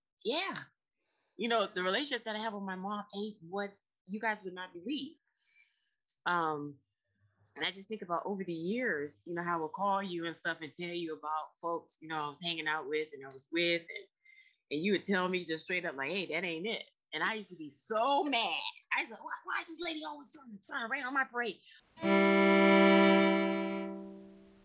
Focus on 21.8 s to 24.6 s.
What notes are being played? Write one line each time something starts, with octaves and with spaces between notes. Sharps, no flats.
G3 E4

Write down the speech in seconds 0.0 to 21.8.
Yeah. You know, the relationship that I have with my mom ain't what you guys would not believe. Um, and I just think about over the years, you know, how I will call you and stuff and tell you about folks, you know, I was hanging out with and I was with, and, and you would tell me just straight up, like, hey, that ain't it. And I used to be so mad. I like, why, why is this lady always trying, trying to rain on my parade?